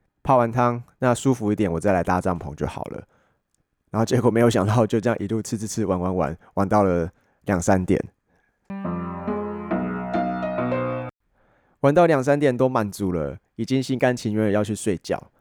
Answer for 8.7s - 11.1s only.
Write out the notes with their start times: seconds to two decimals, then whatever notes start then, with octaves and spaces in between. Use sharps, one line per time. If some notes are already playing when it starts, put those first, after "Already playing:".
Already playing: G3
8.85 F2
9.27 G#3
9.71 B1
10.13 B1 F5
10.42 D#5
10.58 B2
10.71 C5